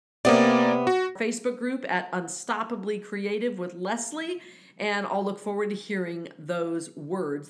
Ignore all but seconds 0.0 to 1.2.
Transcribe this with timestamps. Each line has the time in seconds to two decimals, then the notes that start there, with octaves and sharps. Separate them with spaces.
0.25 C3 A#3 B3 D5
0.87 F#4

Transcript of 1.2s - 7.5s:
Facebook group at Unstoppably Creative with Leslie. And I'll look forward to hearing those words